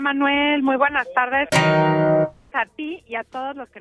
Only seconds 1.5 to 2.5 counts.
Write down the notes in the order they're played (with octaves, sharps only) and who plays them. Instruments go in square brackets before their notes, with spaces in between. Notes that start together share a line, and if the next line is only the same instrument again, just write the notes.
[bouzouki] D#3 E3 F#3 D#4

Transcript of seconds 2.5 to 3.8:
a ti y a todos los que